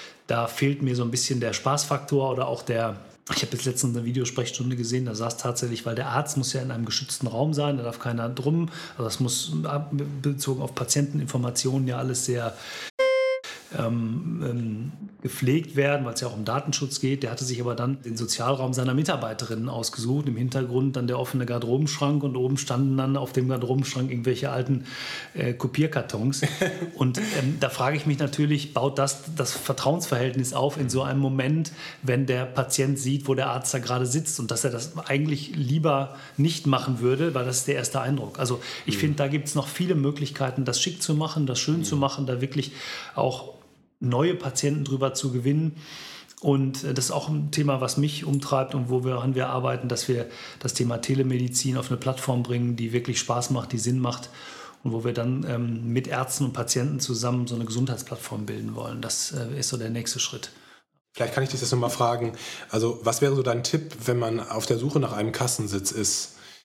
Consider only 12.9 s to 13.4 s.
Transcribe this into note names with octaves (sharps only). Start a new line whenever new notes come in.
C5